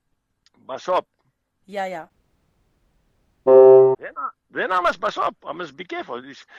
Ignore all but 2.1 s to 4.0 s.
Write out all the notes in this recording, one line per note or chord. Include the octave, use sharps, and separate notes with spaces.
C3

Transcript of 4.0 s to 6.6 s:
then I, then I must bus up. I must be careful.